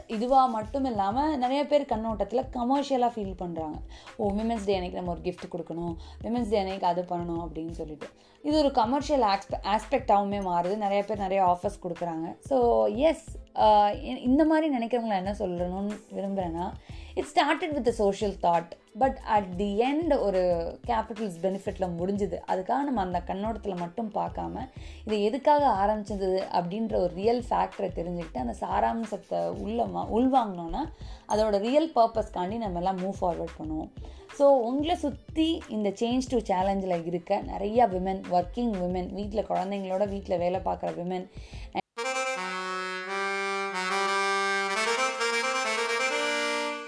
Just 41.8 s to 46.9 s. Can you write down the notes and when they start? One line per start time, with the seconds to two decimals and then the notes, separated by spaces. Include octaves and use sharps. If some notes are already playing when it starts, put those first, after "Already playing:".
41.98 A#3
42.03 C4
42.14 C4
42.25 C4
42.37 F#3
43.06 G3
43.72 F#3
43.90 G3
44.07 G3
44.69 G3
44.75 A3
44.86 A#3
44.97 C4
45.20 A#3
45.32 A#3
45.43 C4
45.54 C4
45.65 A3
45.77 A#3
45.88 A#3
45.99 C4
46.10 A#3 D4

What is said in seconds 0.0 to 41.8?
இதுவாக மட்டும் இல்லாமல் நிறைய பேர் கண்ணோட்டத்தில் கமர்ஷியலாக ஃபீல் பண்ணுறாங்க ஓ விமென்ஸ் டே அன்னைக்கு நம்ம ஒரு கிஃப்ட் கொடுக்கணும் விமென்ஸ் டே அன்னைக்கு அது பண்ணணும் அப்படின்னு சொல்லிட்டு. இது ஒரு கமர்ஷியல் ஆஸ்பெ ஆஸ்பெக்டாகவுமே மாறுது. நிறைய பேர் நிறைய ஆஃபர்ஸ் கொடுக்குறாங்க. ஸோ எஸ் uh, இந்த மாதிரி நினைக்கிறவங்கள என்ன சொல்லணும்னு விரும்புகிறேன்னா it started with social thought but at the end ஒரு கேபிட்டல்ஸ் பெனிஃபிட்டில் முடிஞ்சுது. அதுக்காக நம்ம அந்த கண்ணோட்டத்தில் மட்டும் பார்க்காம இதை எதுக்காக ஆரம்பிச்சது அப்படின்ற ஒரு ரியல் ஃபேக்டரை தெரிஞ்சுக்கிட்டு அந்த சாராம்சத்தை உள்ளமா உள்வாங்கினோன்னா அதோட ரியல் பர்பஸ்க்காண்டி நம்ம எல்லாம் மூவ் ஃபார்வர்ட் பண்ணுவோம். ஸோ உங்களை சுற்றி இந்த சேஞ்ச் டு சேலஞ்சில் இருக்க நிறையா விமன் ஒர்க்கிங் விமன் வீட்டில் குழந்தைங்களோட வீட்டில் வேலை பார்க்குற விமன்